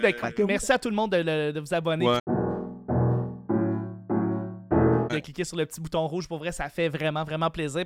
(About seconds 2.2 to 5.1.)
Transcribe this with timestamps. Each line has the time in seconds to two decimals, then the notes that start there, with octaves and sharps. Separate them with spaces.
2.27 E1 E2 B2 F#3
2.88 E1 E2 B2 F#3
3.49 A2 F#3 C#4
4.10 A2 F#3 C#4
4.71 E1 E2 E3 A3 C#4